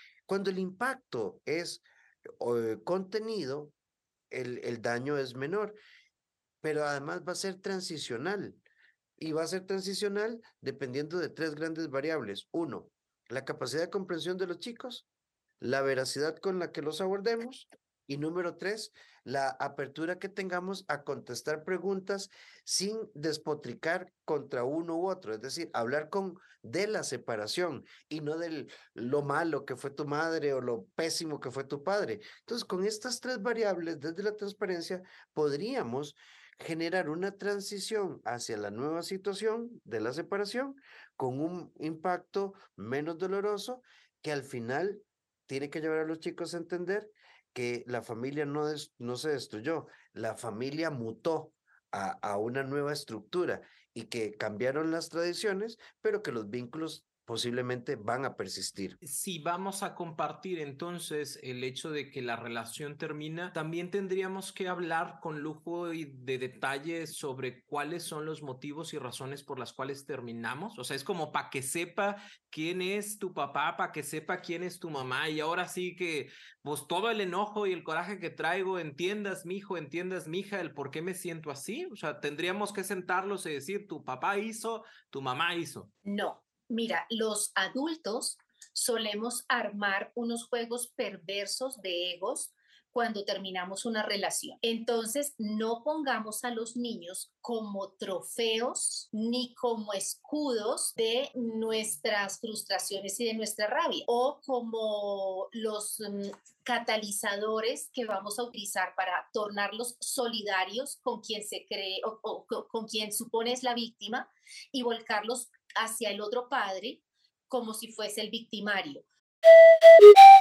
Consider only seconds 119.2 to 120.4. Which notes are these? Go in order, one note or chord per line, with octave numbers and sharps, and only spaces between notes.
E5
E5
G#4
G5